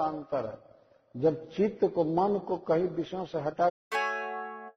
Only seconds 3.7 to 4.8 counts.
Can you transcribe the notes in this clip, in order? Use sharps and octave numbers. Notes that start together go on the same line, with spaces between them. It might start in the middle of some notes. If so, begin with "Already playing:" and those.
A3 F#4 C#5 G#5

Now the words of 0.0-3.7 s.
अंतर है। जब चित्त को, मन को कहीं विषयों से हटा